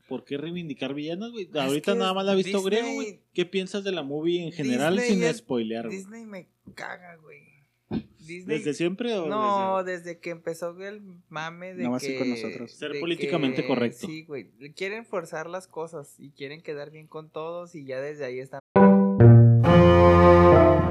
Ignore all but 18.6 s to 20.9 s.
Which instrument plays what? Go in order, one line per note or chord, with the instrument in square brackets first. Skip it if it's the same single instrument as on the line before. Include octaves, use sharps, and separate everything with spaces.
[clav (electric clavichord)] G3 B4
A#2
[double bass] F2 F3
[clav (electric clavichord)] D#3 E5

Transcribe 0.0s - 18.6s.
¿Por qué reivindicar villanas, güey? Ahorita nada más la ha visto Disney- griego, güey. ¿Qué piensas de la movie en general Disney sin es- spoilear, güey? Disney me caga, güey. Disney. ¿Desde siempre o No, desde- desde que empezó el mame de No que... ser con nosotros. Ser de políticamente que- correcto. Sí, güey. Quieren forzar las cosas y quieren quedar bien con todos y ya desde ahí está